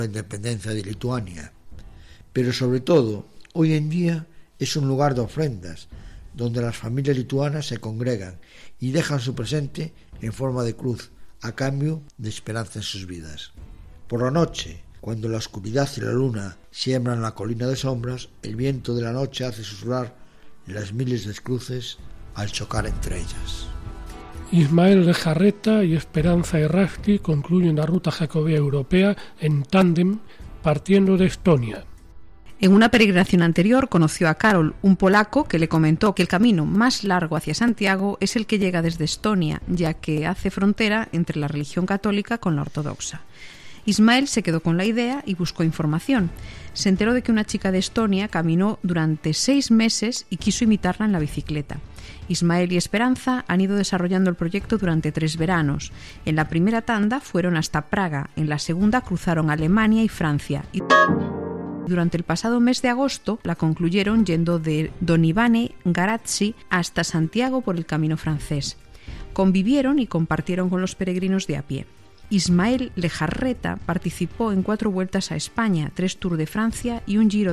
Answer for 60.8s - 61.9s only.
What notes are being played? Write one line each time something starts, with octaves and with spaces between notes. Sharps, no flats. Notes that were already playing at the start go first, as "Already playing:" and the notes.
Already playing: C3 F3 A3 C#4 F4
C#5 D#5
F2 D3 G3 A#3